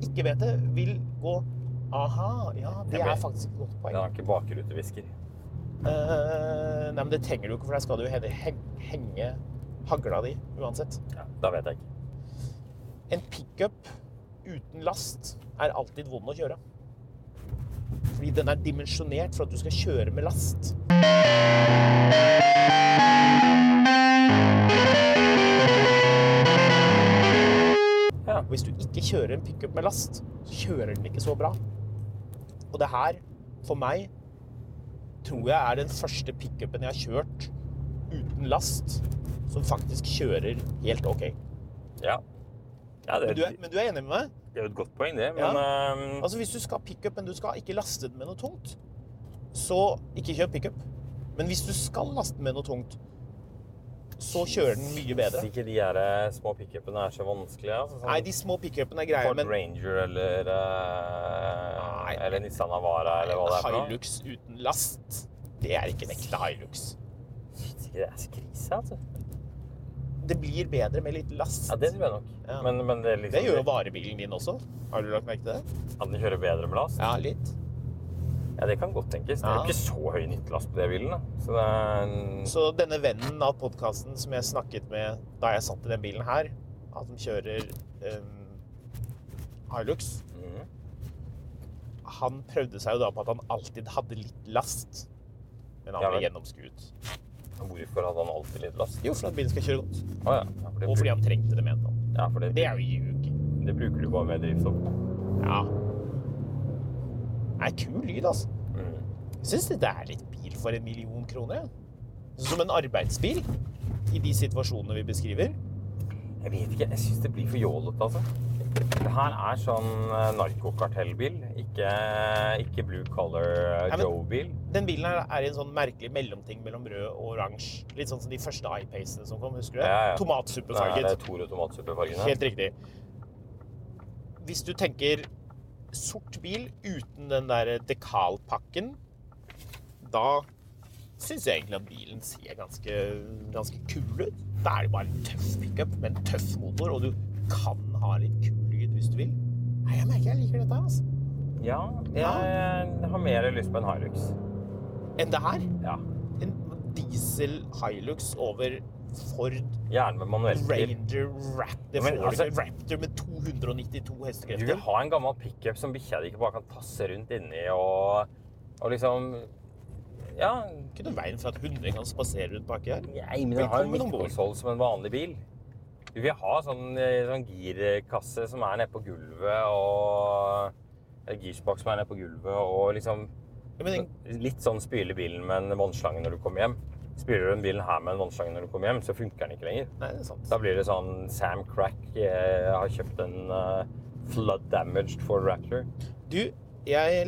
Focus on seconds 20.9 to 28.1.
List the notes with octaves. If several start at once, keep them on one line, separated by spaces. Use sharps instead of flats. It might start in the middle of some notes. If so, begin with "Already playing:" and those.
Already playing: F3
D#5
B2 D5
B2
D3 D#5
F5
D3
G5
B3 G#5
B3
C4 G5
G#2
B3 G#4
B4
C5
D5
B3 G#4
G4
C3 C5
B4
G#4
B4
C3
F3 B4
C5
B4
G#2
G4
B3 G#4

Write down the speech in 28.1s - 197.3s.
Ja. Hvis du ikke kjører en pickup med last, så kjører den ikke så bra. Og det her, for meg, tror jeg er den første pickupen jeg har kjørt uten last, som faktisk kjører helt ok. Ja. ja det, Men du er, men du er enig med meg? det er jo et godt poeng, det. Men ehm, Altså Hvis du skal ha pickup, men du skal ikke laste den med noe tungt, så ikke kjør pickup. Men hvis du skal laste den med noe tungt, så kjører den mye bedre. ikke de her eh, små pickupene er så vanskelige altså, sånn Nei, de små pickupene er greie, Ford men Ranger eller, eh, Nei. eller Nissan Navara eller hva det er. Hilux uten last, det er ikke en ekte Hilux. Det er så krise, altså. Det blir bedre med litt last. Ja, det tror jeg nok. Ja. Men, men det, liksom, Det gjør jo varebilen din også. Har du lagt merke til det? At den kjører bedre med last? Ja, litt. Ja, det kan godt tenkes. Det er jo ikke så høy nyttelast på de bilene. Så det er en... Så denne vennen av podkasten som jeg snakket med da jeg satt i den bilen her, han som kjører um, Hilux, mm. han prøvde seg jo da på at han alltid hadde litt last. Men han Ja, ble vel. gjennomskuet. Hvorfor hadde han alltid litt last? Jo, fordi bilen skal kjøre godt. Oh, ja. ja, for Og fordi han trengte det, mente han. ja, for det, Det er jo ljug. det bruker du bare med drivstoff. Ja. Det er kul lyd, altså. Mm. Jeg syns dette er litt bil for en million kroner. Som en arbeidsbil i de situasjonene vi beskriver. Jeg vet ikke. Jeg syns det blir for jålete, altså. Det her er sånn eh, narkokartellbil, ikke, ikke blue collar eh, Joe-bil. Den bilen her er i en sånn merkelig mellomting mellom rød og oransje. Litt sånn som de første iPacene som kom, husker du det? Ja, ja. Det er Tomatsuppefarget. Toro tomatsuppefargene. Helt riktig. Hvis du tenker sort bil uten den der dekalpakken, da syns jeg egentlig at bilen ser ganske, ganske kul ut. Da er det bare en tøff pickup med en tøff motor, og du kan ha litt kul lyd hvis du vil. Nei, jeg merker jeg liker dette her, altså. Ja, jeg har mer lyst på en Hilux. Enn det her. Ja. En diesel Hilux over Ford Gjerne med. Ranger Raptor, men altså- Raptor med 292 Du vil ha en gammel pickup som bikkja di ikke bare kan tasse rundt inni og, og liksom Ja, Ikke noe veien for at hunder kan spasere rundt baki her. nei, men den har en midtkonsoll som en vanlig bil. Du vil ha sånn, eh, sånn girkasse som er nede på gulvet, og eller girspak som er nede på gulvet, og liksom Ja, den, Litt sånn spyle bilen med en vannslange når du kommer hjem. Spyler du den bilen her med en vannslange når du kommer hjem, så funker den ikke lenger. nei, det er sant. Da blir det sånn Sam Crack eh, har kjøpt en uh, flood damaged Ford Raptor. Du, jeg